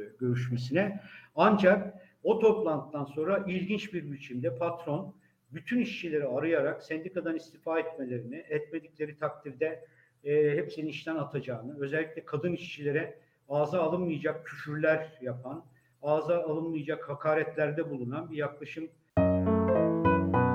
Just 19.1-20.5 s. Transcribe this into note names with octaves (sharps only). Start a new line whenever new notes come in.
F#2 D#5
A3
C5
E3 D#5
F#2 B4
B2 B4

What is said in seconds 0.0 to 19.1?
görüşmesine. Ancak o toplantıdan sonra ilginç bir biçimde patron bütün işçileri arayarak sendikadan istifa etmelerini, etmedikleri takdirde e, hepsini işten atacağını, özellikle kadın işçilere ağza alınmayacak küfürler yapan, ağza alınmayacak hakaretlerde bulunan bir yaklaşım